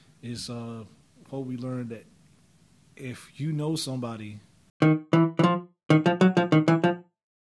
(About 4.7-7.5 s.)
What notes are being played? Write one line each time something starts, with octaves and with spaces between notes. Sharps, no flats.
D#3
E3
E3
F3
D#3
F3
F#3
F3
D#3
E3
F3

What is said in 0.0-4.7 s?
It's uh, hope we learned that if you know somebody